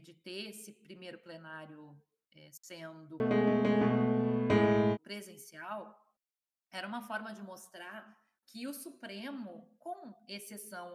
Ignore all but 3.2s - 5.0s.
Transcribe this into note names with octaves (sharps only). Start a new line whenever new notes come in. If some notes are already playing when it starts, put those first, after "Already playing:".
Already playing: B2 A3
G#3
A3
G#3
B2 A3
A2 G#3